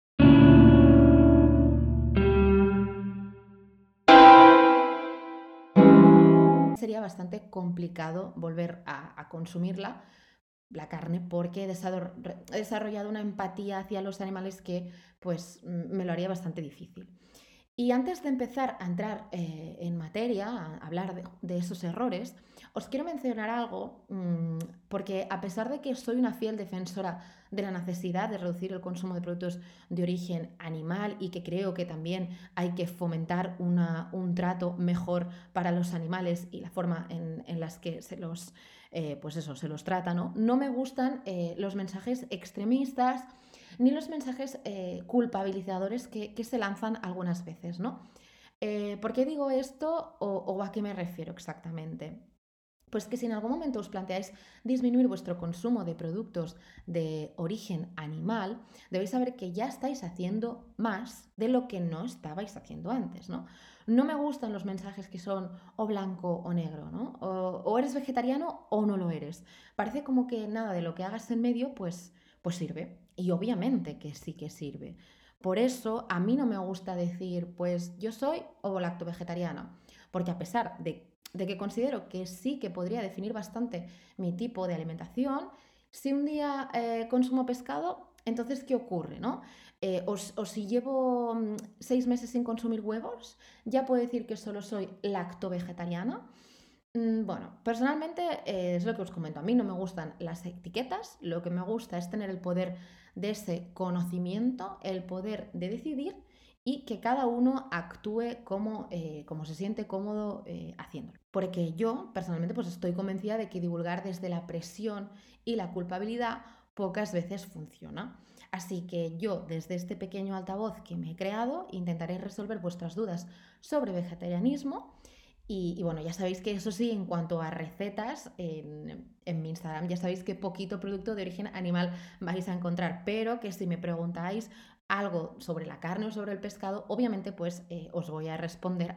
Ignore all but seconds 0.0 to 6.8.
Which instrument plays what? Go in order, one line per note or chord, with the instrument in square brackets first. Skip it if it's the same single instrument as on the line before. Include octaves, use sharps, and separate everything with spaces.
[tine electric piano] D2 A#2 [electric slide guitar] C#4 D4 E4
[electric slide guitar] G3
[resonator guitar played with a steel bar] C4 C#4 E4 B4 C5 G5
[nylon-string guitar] E3 G3 G#3 C4 C#4 E4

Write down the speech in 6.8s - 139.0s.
sería bastante complicado volver a, consumirla la carne porque he desarrollado una empatía hacia los animales que pues me lo haría bastante difícil. Y antes de empezar a entrar eh, en materia, a hablar de, esos errores, os quiero mencionar algo, mm, porque a pesar de que soy una fiel defensora de la necesidad de reducir el consumo de productos de origen animal y que creo que también hay que fomentar un trato mejor para los animales y la forma en, las que se los, eh, pues eso, se los trata, ¿no? No me gustan eh, los mensajes extremistas ni los mensajes culpabilizadores que, se lanzan algunas veces, ¿no? Eh, ¿Por qué digo esto o, a qué me refiero exactamente? Pues que si en algún momento os planteáis disminuir vuestro consumo de productos de origen animal, debéis saber que ya estáis haciendo más de lo que no estabais haciendo antes, ¿no? No me gustan los mensajes que son o blanco o negro, ¿no? O, o eres vegetariano o no lo eres. Parece como que nada de lo que hagas en medio, pues, pues sirve. Y obviamente que sí que sirve. Por eso a mí no me gusta decir, pues yo soy ovo-lacto vegetariana, porque a pesar de, que considero que sí que podría definir bastante mi tipo de alimentación, Si un día eh, consumo pescado, entonces, ¿qué ocurre? ¿no? Eh, o, si llevo mm, seis meses sin consumir huevos, ya puedo decir que solo soy lacto-vegetariana. Mm, bueno, personalmente eh, es lo que os comento. A mí no me gustan las etiquetas, lo que me gusta es tener el poder de ese conocimiento, el poder de decidir y que cada uno actúe como, eh, como se siente cómodo eh, haciéndolo. Porque yo personalmente pues estoy convencida de que divulgar desde la presión y la culpabilidad pocas veces funciona. Así que yo desde este pequeño altavoz que me he creado intentaré resolver vuestras dudas sobre vegetarianismo y, bueno, ya sabéis que eso sí, en cuanto a recetas, en, mi Instagram ya sabéis que poquito producto de origen animal vais a encontrar, pero que si me preguntáis algo sobre la carne o sobre el pescado, obviamente pues eh, os voy a responder,